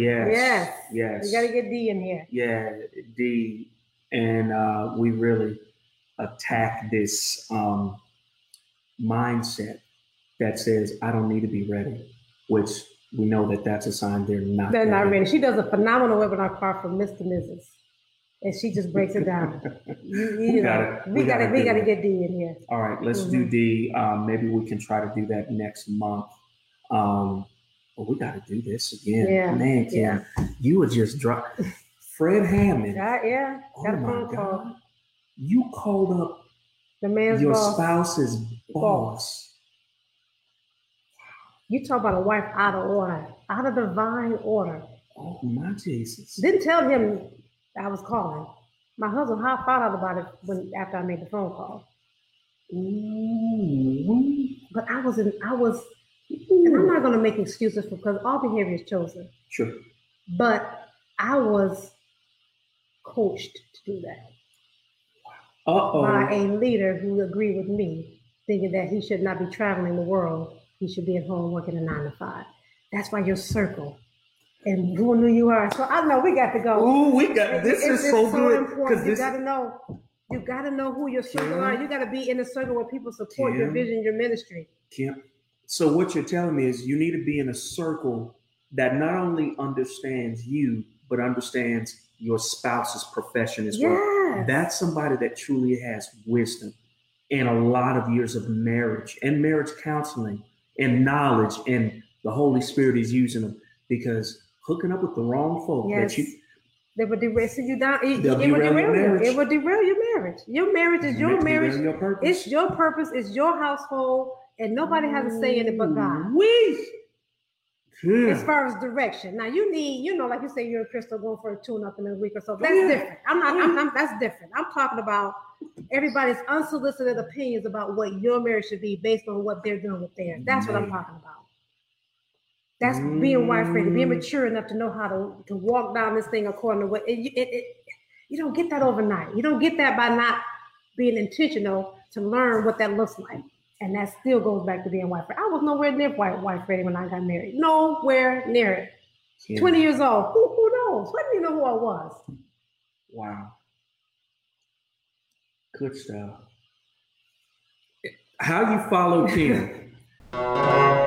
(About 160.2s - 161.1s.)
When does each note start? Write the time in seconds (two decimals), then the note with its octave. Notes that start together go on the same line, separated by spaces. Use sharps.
160.33 B2
160.55 C#3
160.63 B2
160.70 C#3